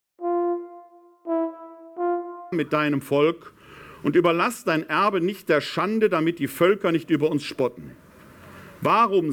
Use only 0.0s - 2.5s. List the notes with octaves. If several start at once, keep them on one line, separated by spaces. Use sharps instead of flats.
F4
E4
F4